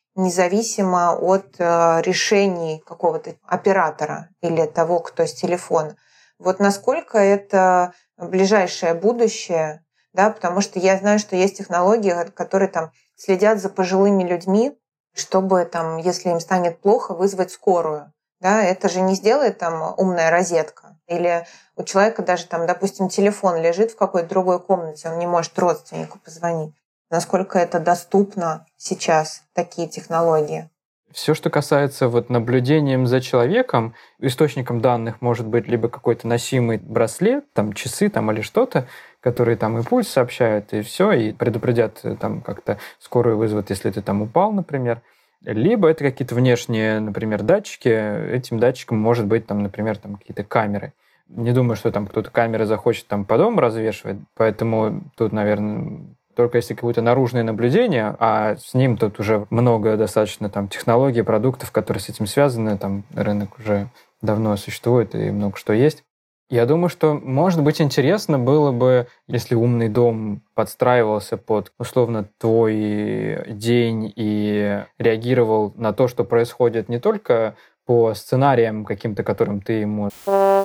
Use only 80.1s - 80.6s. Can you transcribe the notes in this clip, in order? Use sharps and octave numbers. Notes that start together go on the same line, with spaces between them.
G3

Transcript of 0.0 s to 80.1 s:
независимо от э, решений какого-то оператора или того, кто с телефона. Вот насколько это ближайшее будущее, да, потому что я знаю, что есть технологии, которые там следят за пожилыми людьми, чтобы там, если им станет плохо, вызвать скорую. Да, это же не сделает там умная розетка. Или у человека даже там, допустим, телефон лежит в какой-то другой комнате, он не может родственнику позвонить. Насколько это доступно сейчас, такие технологии? Все, что касается вот наблюдением за человеком, источником данных может быть либо какой-то носимый браслет, там часы там или что-то, которые там и пульс сообщают, и все, и предупредят э, там как-то скорую вызовут, если ты там упал, например. Либо это какие-то внешние, например, датчики. Этим датчиком может быть, там, например, там какие-то камеры. Не думаю, что там кто-то камеры захочет там по дому развешивать, поэтому тут, наверное, только если какое-то наружное наблюдение, а с ним тут уже много достаточно там технологий, продуктов, которые с этим связаны, там рынок уже давно существует и много что есть. Я думаю, что, может быть, интересно было бы, если умный дом подстраивался под, условно, твой день и реагировал на то, что происходит не только по сценариям каким-то, которым ты ему